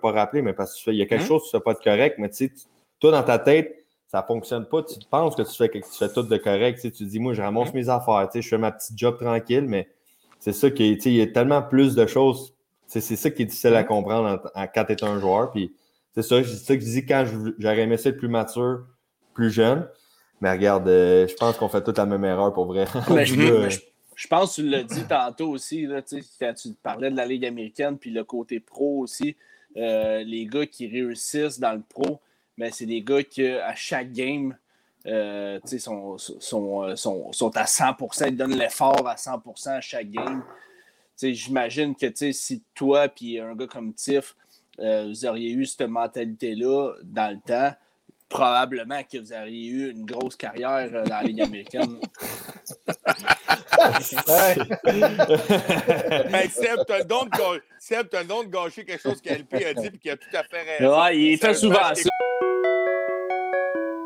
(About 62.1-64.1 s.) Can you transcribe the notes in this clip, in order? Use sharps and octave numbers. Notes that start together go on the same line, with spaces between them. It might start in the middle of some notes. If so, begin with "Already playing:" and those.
Already playing: F#5
B4
F#4
E5
C#5
F#4
F#5
C#5
E4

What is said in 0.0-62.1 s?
pas rappeler? Mais parce qu'il y a quelque hein? chose qui ne pas de correct, mais tu sais, toi, dans ta tête, ça fonctionne pas. Tu penses que tu fais, tu fais tout de correct. Tu, dis, moi, je ramasse hein? mes affaires, je fais ma petite job tranquille, mais c'est ça qui est, il y a tellement plus de choses. C'est ça qui est difficile à hein? comprendre quand tu es un joueur. Puis c'est ça, ça que je dis quand j'aurais aimé ça être plus mature, plus jeune. Mais regarde, euh, je pense qu'on fait toute la même erreur pour vrai. Je pense que tu l'as dit tantôt aussi, là, quand tu parlais de la Ligue américaine, puis le côté pro aussi. Euh, les gars qui réussissent dans le pro, ben, c'est des gars qui, à chaque game, euh, sont, sont, euh, sont, sont, à 100%, ils donnent l'effort à 100% à chaque game. J'imagine que si toi et un gars comme Tiff, vous auriez eu cette mentalité-là dans le temps, probablement que vous auriez eu une grosse carrière dans la Ligue américaine. ben, Seb, t'as le don de, Seb, le don de gâcher quelque chose qu'LP a dit et qui a tout à fait raison. Ouais, il fait souvent ça.